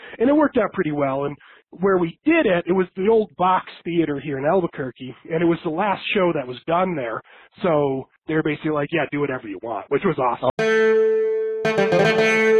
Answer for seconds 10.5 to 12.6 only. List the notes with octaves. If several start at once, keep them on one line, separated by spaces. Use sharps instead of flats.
A3
A3
G3
F3
G3
A3
A3